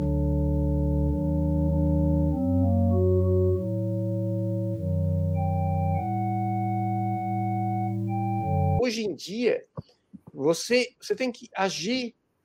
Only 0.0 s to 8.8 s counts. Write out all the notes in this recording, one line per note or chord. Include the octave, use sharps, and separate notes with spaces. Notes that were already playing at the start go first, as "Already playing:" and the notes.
Already playing: D2 D3 F#3 D4
D#2 D#3 F#3
D4
F#2 F#3 C4
A#3
F#4
F#4
A2 F#3
F#2 D#3 F#3
G5
A2 G3 F#5
A2 G3
G5
F#2 D3 F#3